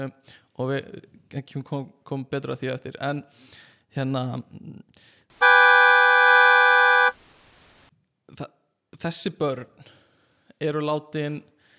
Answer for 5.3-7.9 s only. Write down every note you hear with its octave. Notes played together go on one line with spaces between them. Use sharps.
B4 G5 G#5 D6